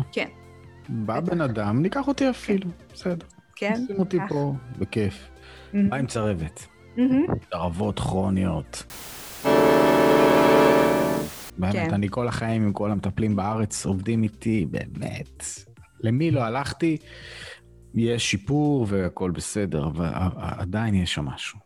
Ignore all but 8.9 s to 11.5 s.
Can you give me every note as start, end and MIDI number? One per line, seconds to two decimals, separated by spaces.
9.46 11.22 39
9.46 11.22 49
9.46 11.22 54
9.46 11.22 57
9.46 11.22 69
9.46 11.22 74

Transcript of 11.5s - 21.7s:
באמת, כן. אני כל החיים עם כל המטפלים בארץ עובדים איתי, באמת. למי לא הלכתי, יש שיפור והכל בסדר, אבל עדיין יש שם משהו.